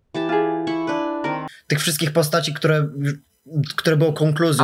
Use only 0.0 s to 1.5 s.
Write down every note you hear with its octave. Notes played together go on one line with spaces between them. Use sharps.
E3 G4 A5
F4 G#4
E4 E5 C#6
D4 B4
D#3 C4 A#4